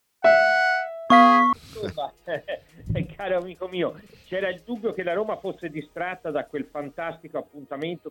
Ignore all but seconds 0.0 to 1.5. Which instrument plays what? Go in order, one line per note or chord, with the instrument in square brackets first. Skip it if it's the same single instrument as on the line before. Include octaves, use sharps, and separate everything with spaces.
[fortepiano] E5 [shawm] F#5
[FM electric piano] B3 F5 B6 [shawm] G#4 [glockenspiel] C#6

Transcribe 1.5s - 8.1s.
Insomma, caro amico mio, c'era il dubbio che la Roma fosse distratta da quel fantastico appuntamento